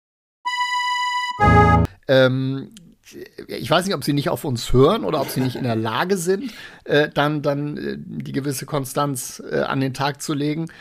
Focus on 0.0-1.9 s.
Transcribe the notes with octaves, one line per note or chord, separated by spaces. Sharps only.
B5
A1 E2 G#4